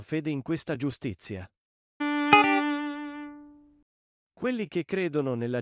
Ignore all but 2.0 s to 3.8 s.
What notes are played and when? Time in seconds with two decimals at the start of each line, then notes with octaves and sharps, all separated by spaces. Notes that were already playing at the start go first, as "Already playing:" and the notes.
Already playing: D4
2.33 G#4
2.44 G4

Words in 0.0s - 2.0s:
fede in questa giustizia.